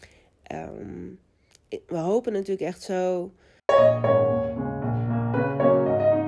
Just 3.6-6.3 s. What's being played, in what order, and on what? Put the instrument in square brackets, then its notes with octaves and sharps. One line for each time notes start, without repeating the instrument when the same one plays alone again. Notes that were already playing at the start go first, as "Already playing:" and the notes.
[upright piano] C#5
[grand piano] A#1 [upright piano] D#5
[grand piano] G#2 D#3 G#3 C#4 [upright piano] C#5
[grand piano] D#2
C#3 G#3
A#1
A#2 A#3
[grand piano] C#3 [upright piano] B4
[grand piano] F#3 A#3 C#4 [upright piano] C#5
[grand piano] G#2 [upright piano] D#5
[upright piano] D#5
[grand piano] D#4